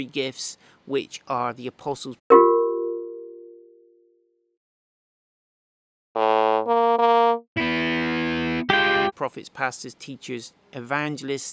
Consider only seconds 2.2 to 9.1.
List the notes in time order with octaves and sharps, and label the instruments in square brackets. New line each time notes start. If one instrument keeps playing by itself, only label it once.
[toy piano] F4 G4 A#4
[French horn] A2
A#3
A#3
[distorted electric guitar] B3 E4
[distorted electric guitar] G#3 F4 [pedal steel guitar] G4 G5